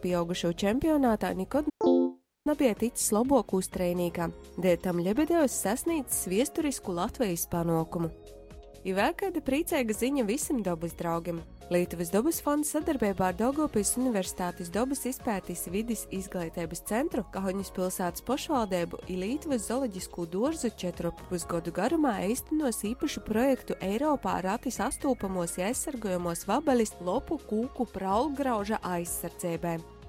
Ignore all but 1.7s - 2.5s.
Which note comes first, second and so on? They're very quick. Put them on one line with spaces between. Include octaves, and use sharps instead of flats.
A4 F4 C4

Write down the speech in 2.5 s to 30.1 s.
nebija ticis labāk uztrēnīgā, dēļ tam Ļebedevs sasniedzis viesturisku Latvijas panākumu. Ir vēl kāda priecīga ziņa visam dabas draugam. Lietuvas dabas fonds sadarbībā ar Daugopils Universitātes dabas izpētīs vidas izglītības centru, Kahoņas pilsētas pašvaldību un Lietuvas zooloģisku dārzu četru pusgadu garumā īstenos īpašu projektu Eiropā rati sastopamos aizsargājamos vabalis lopu kūku praulgrauža aizsardzībai.